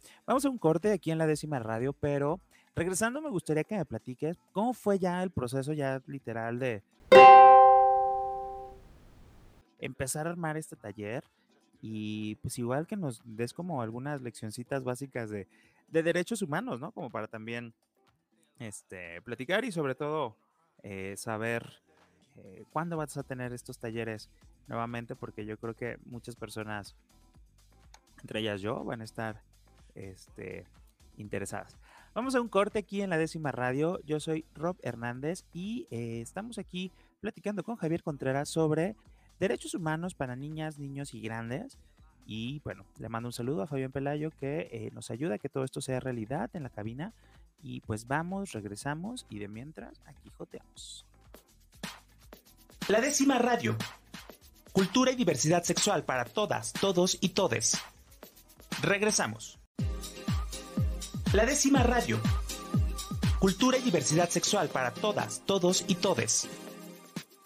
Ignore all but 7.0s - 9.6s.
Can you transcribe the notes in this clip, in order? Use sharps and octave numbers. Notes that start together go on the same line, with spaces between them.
G4 C5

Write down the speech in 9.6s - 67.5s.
empezar a armar este taller y pues igual que nos des como algunas leccioncitas básicas de, derechos humanos, ¿no? Como para también este, platicar y sobre todo eh, saber eh, cuándo vas a tener estos talleres nuevamente, porque yo creo que muchas personas, entre ellas yo, van a estar este, interesadas. Vamos a un corte aquí en la décima radio. Yo soy Rob Hernández y eh, estamos aquí platicando con Javier Contreras sobre derechos humanos para niñas, niños y grandes. Y bueno, le mando un saludo a Fabián Pelayo que eh, nos ayuda a que todo esto sea realidad en la cabina. Y pues vamos, regresamos y de mientras aquí joteamos. La décima radio. Cultura y diversidad sexual para todas, todos y todes. Regresamos. La décima radio. Cultura y diversidad sexual para todas, todos y todes.